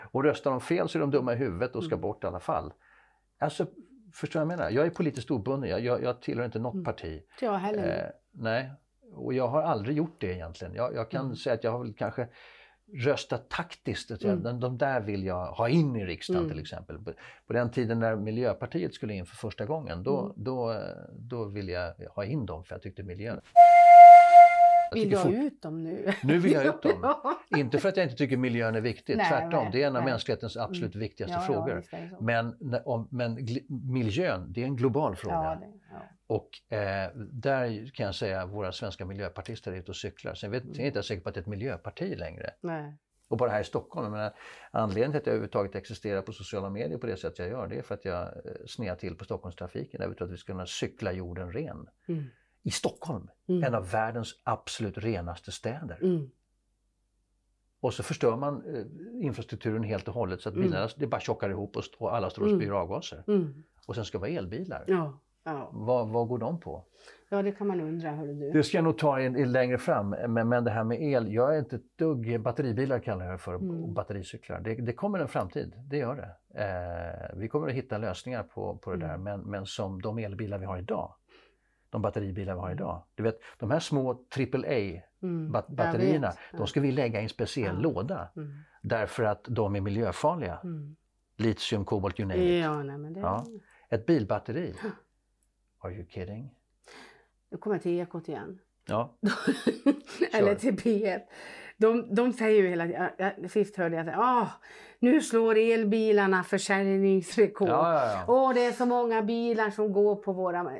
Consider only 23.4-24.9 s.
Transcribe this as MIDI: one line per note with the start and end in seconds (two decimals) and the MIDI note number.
23.56 24.83 77